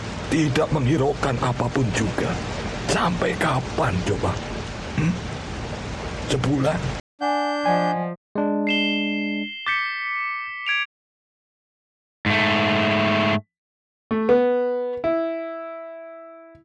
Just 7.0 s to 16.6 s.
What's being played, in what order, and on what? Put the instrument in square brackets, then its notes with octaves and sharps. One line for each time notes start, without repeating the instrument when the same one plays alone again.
[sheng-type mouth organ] D4 G6 [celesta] F#5 G#5
[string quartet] F3 [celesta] D5 D#5 F#5 [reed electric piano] G#5
[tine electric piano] G#3 D4
[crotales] C7 E7 G7
[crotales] D6 B6 C#7 [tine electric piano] G6 A6
[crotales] G#6 D7 F7
[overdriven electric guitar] G#2 A3
[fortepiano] A3
B3
E4